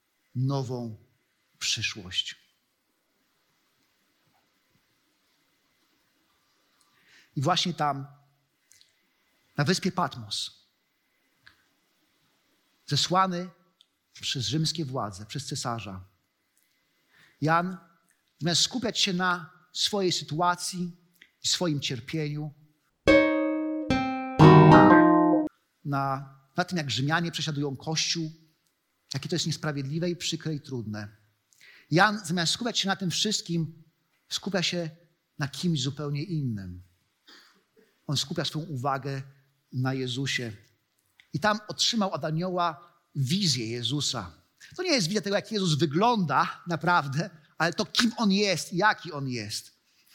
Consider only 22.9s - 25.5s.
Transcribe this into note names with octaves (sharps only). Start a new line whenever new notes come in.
D#4 C5 C#5
C4
G1 C2 D#3 G3 F#4
B1 G2 D#4
F3 C5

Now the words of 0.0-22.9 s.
nową przyszłość. I właśnie tam, na wyspie Patmos, zesłany przez rzymskie władze, przez cesarza, Jan, zamiast skupiać się na swojej sytuacji i swoim cierpieniu,